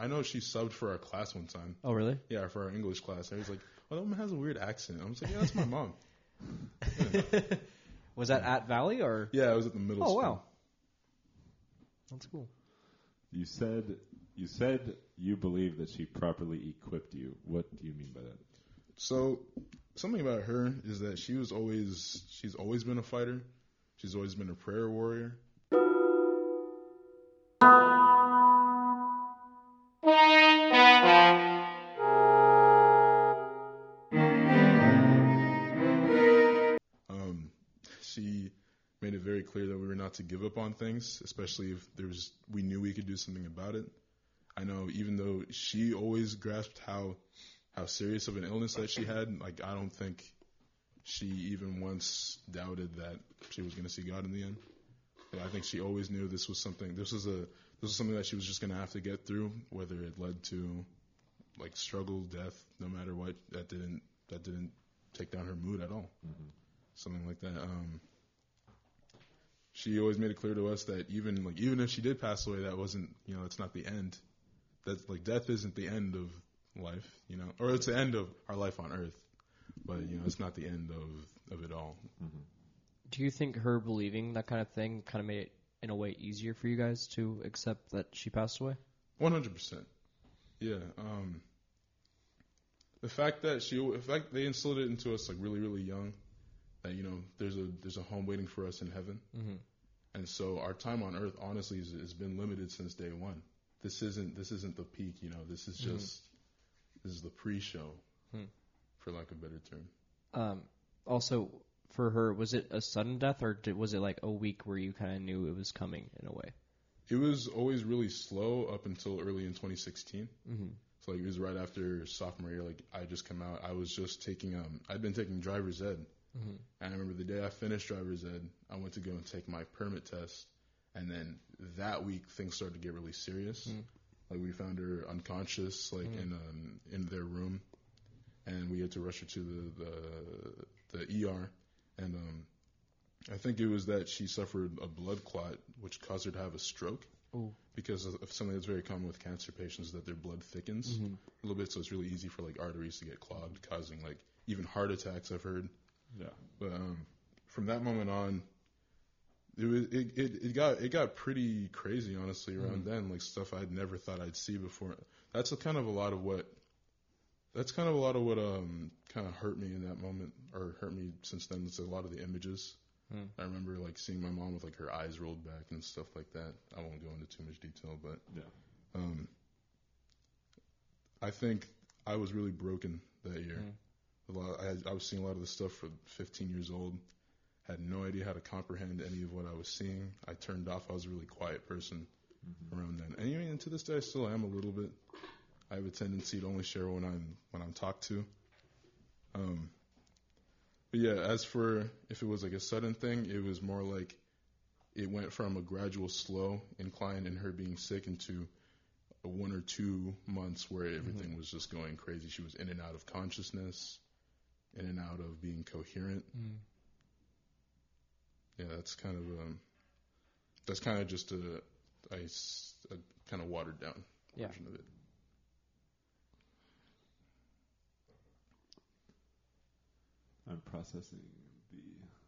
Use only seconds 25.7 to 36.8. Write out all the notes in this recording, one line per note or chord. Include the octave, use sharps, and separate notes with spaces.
D#4 F4 F#4 B4 F#5 D#6
B3
D#4
B3
F3
C3 G#4 A#4
D#3 A#3 C#4
G3 A3 B3 C4 G4
A2 C3 A#3 D#4
D#4
E3 C4
B3 D#4 A#4 B4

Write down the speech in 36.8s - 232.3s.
Um, she made it very clear that we were not to give up on things, especially if there's we knew we could do something about it. I know even though she always grasped how how serious of an illness that she had, like I don't think she even once doubted that she was going to see God in the end. But I think she always knew this was something. This was a this was something that she was just going to have to get through, whether it led to like struggle, death, no matter what. That didn't that didn't take down her mood at all. Something like that. Um, she always made it clear to us that even like even if she did pass away, that wasn't you know that's not the end. that's like death isn't the end of life, you know, or it's the end of our life on Earth, but you know, it's not the end of of it all. Do you think her believing that kind of thing kind of made it in a way easier for you guys to accept that she passed away? One hundred percent. Yeah. Um, the fact that she, the fact they instilled it into us like really, really young, that you know there's a there's a home waiting for us in heaven, Mhm. and so our time on earth honestly has, has been limited since day one. This isn't this isn't the peak, you know. This is just this is the pre-show, Hmm. for lack of a better term. Um, also, for her, was it a sudden death or did, was it like a week where you kind of knew it was coming in a way? It was always really slow up until early in 2016. Mm-hmm. So like it was right after sophomore year. Like I just come out. I was just taking um I'd been taking driver's ed, Mhm. and I remember the day I finished driver's ed, I went to go and take my permit test, and then that week things started to get really serious. Mm. Like we found her unconscious, like Mm. in um in their room, and we had to rush her to the the, the ER, and um I think it was that she suffered a blood clot, which caused her to have a stroke Ooh. because of something that's very common with cancer patients that their blood thickens Mhm. a little bit, so it's really easy for like arteries to get clogged, causing like even heart attacks. I've heard, Yeah. but um, from that moment on, it was it, it, it got it got pretty crazy honestly around then, like stuff I'd never thought I'd see before. That's a kind of a lot of what. That's kind of a lot of what um kind of hurt me in that moment, or hurt me since then. It's a lot of the images. Hmm. I remember like seeing my mom with like her eyes rolled back and stuff like that. I won't go into too much detail, but Yeah. um, I think I was really broken that year. Mm. A lot, I, had, I was seeing a lot of this stuff for 15 years old. Had no idea how to comprehend any of what I was seeing. I turned off. I was a really quiet person around then, and even to this day, I still am a little bit. I have a tendency to only share when I'm when I'm talked to. Um, but yeah, as for if it was like a sudden thing, it was more like it went from a gradual slow incline in her being sick into a one or two months where everything was just going crazy. She was in and out of consciousness, in and out of being coherent. Mm. Yeah, that's kind of um, that's kind of just a, a, a kind of watered down Yeah. version of it. I'm processing the